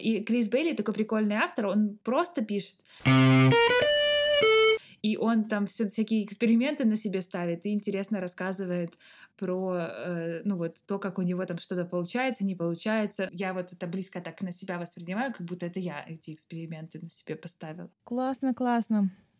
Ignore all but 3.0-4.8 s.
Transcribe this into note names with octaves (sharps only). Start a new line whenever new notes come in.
C3
A#4
B4
D5
A4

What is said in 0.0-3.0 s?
И Крис Бейли такой прикольный автор, он просто пишет,